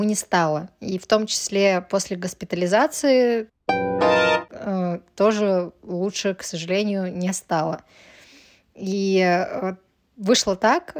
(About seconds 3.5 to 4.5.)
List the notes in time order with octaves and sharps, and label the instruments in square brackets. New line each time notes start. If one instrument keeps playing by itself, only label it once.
[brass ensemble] A#1 F#2 B4 [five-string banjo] G5
[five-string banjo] E3 D#4 F4 [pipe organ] A#4 D#5 A5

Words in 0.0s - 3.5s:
не стало. И в том числе после госпитализации